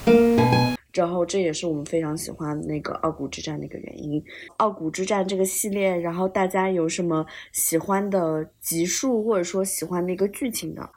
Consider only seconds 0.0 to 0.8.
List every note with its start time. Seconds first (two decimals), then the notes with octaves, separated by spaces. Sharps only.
0.07 A#3 F5
0.38 B2 G#5
0.52 G#5